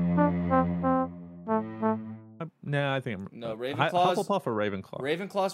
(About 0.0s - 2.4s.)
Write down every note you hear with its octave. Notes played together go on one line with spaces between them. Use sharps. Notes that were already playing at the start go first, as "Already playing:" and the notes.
Already playing: F2
D4
C4
C4
A2 A3
A3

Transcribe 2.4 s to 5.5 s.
a. Nah, I think I'm. No, Ravenclaw. Hu- Ravenclaw's- Hufflepuff or Ravenclaw. Ravenclaw's